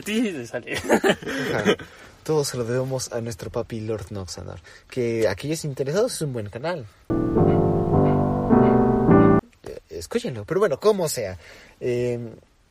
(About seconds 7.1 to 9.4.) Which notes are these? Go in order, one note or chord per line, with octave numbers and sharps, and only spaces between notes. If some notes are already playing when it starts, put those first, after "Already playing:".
Already playing: B1 A2 E3 A3 D4
A1 G2 D3 F3 A3
G1 G2 D3
C2 B2 A3
A1 A2 G3 D4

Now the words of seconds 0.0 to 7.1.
ti te sale. Ajá. Todo se lo debemos a nuestro papi Lord Noxanor. Que aquellos interesados es un buen canal.